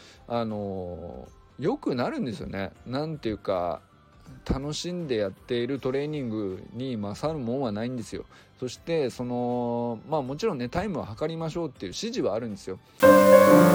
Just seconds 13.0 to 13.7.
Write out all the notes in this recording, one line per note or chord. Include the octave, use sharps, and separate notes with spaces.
G2 C5
C#5
D3 F3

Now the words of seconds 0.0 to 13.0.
あの良くなるんですよね。なんていうか楽しんでやっているトレーニングに勝るもんはないんですよ。そしてそのまあもちろんねタイムは測りましょうっていう指示はあるんですよ。